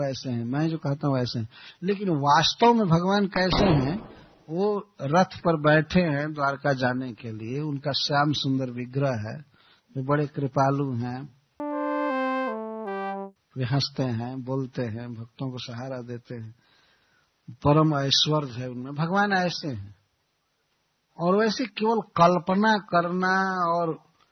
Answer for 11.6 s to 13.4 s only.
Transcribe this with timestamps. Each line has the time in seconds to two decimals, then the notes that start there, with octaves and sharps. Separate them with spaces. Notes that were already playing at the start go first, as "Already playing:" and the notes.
Already playing: D4
11.73 C5
12.11 C4
12.48 A3
12.86 G3 G4